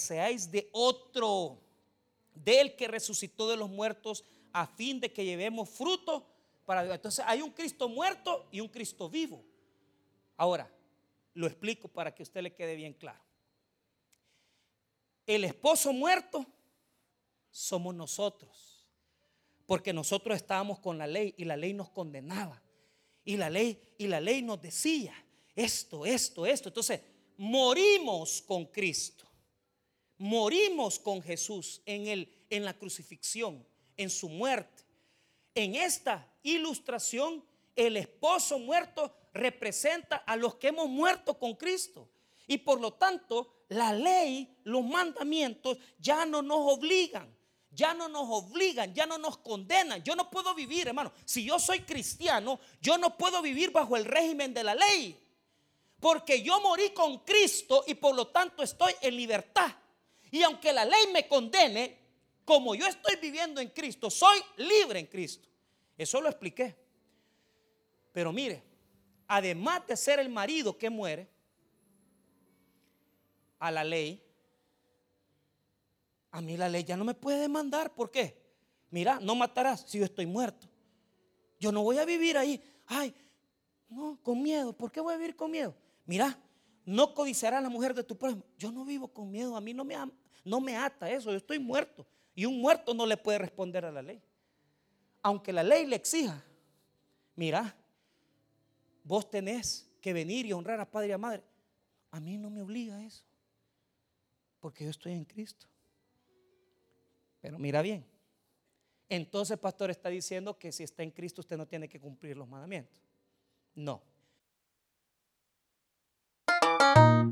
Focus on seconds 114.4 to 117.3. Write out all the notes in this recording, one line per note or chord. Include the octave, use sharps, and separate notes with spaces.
F4
E3 D6
C#4
A#2 D#4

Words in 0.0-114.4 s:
seáis de otro, del que resucitó de los muertos, a fin de que llevemos fruto para Dios. Entonces hay un Cristo muerto y un Cristo vivo. Ahora, lo explico para que usted le quede bien claro. El esposo muerto somos nosotros, porque nosotros estábamos con la ley y la ley nos condenaba. Y la ley y la ley nos decía esto, esto, esto. Entonces, morimos con Cristo morimos con Jesús en, el, en la crucifixión, en su muerte. En esta ilustración, el esposo muerto representa a los que hemos muerto con Cristo. Y por lo tanto, la ley, los mandamientos ya no nos obligan, ya no nos obligan, ya no nos condenan. Yo no puedo vivir, hermano. Si yo soy cristiano, yo no puedo vivir bajo el régimen de la ley. Porque yo morí con Cristo y por lo tanto estoy en libertad. Y aunque la ley me condene, como yo estoy viviendo en Cristo, soy libre en Cristo. Eso lo expliqué. Pero mire, además de ser el marido que muere a la ley, a mí la ley ya no me puede demandar. ¿Por qué? Mira, no matarás si yo estoy muerto. Yo no voy a vivir ahí. Ay, no, con miedo. ¿Por qué voy a vivir con miedo? Mira, no codiciarás a la mujer de tu prójimo. Yo no vivo con miedo. A mí no me, no me ata eso, yo estoy muerto. Y un muerto no le puede responder a la ley. Aunque la ley le exija, mira, vos tenés que venir y honrar a padre y a madre. A mí no me obliga eso, porque yo estoy en Cristo. Pero mira bien, entonces pastor está diciendo que si está en Cristo usted no tiene que cumplir los mandamientos. No,